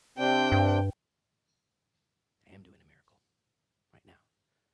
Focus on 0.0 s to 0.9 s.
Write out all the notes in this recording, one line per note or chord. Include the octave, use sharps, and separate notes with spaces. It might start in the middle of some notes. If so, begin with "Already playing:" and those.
C3 C4 D4 G5
G2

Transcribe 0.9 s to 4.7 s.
I am doing a miracle right now.